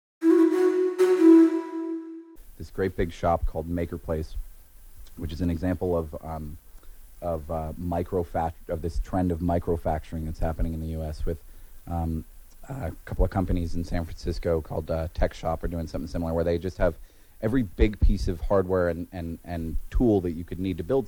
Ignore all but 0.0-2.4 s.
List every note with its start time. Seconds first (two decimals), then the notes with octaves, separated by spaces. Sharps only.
0.23 E4
0.31 F#4
0.38 E4
0.52 F#4
0.99 F#4
1.18 E4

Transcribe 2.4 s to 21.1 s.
this great big shop called Maker Place, which is an example of um, of uh, microfact of this trend of microfacturing that's happening in the U.S. with um, a couple of companies in San Francisco called uh, Tech Shop are doing something similar, where they just have every big piece of hardware and, and, and tool that you could need to build